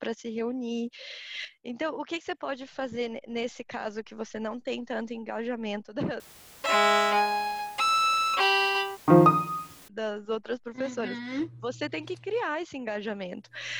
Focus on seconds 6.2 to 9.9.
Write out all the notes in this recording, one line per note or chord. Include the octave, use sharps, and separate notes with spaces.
G#3 E5
G#5
E6
G4 B5
D#3 F3
D#6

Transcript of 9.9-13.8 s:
das outras professoras? Uhum. Você tem que criar esse engajamento.